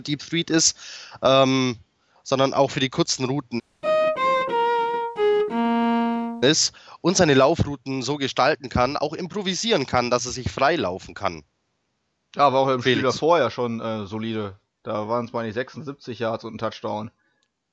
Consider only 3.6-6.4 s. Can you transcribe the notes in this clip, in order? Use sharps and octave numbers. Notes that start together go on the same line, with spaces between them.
D#5
C5
A#4
G#4
A#3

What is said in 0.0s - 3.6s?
Deep Threat ist, ähm, sondern auch für die kurzen Routen